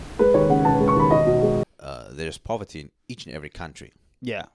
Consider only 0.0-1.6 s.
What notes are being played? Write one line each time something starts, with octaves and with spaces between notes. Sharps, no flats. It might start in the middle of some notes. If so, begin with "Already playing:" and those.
G#3 B4
D#2 C#5
C#3 F#5
E1 A5
G#3
C#6
D#2 B5
B1 D#5
B2
G#3